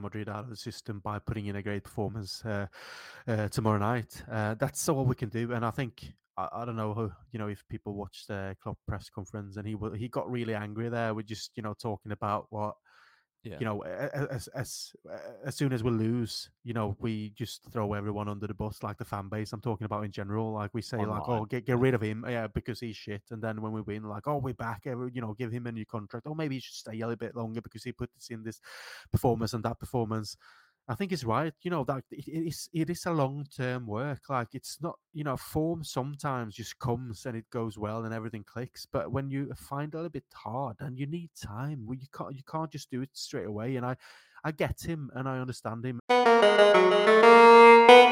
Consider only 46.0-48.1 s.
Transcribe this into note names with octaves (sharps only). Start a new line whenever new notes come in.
B3
A#3
G#3
G#3
F#3
G#3
A3
A#3
B3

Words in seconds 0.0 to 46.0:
Madrid out of the system by putting in a great performance uh, uh tomorrow night. Uh, that's all we can do, and I think. I, don't know who you know if people watched the Klopp press conference and he he got really angry there. We're just you know talking about what yeah. You know, as as as soon as we lose, you know, we just throw everyone under the bus, like the fan base. I'm talking about in general. Like we say, Online. like, oh, get get rid of him, yeah, because he's shit. And then when we win, like, oh, we're back. Eh, you know, give him a new contract. Or maybe he should stay a little bit longer because he put this in this performance and that performance. I think it's right. You know that it, it is it is a long term work. Like it's not you know form sometimes just comes and it goes well and everything clicks. But when you find it a bit hard and you need time, well, you can't you can't just do it straight away. And I I get him and I understand him